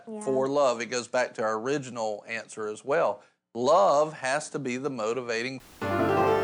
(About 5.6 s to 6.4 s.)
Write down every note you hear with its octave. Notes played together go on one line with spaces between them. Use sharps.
G2 D4
F4
D3 E4
G4
F3 C5
A4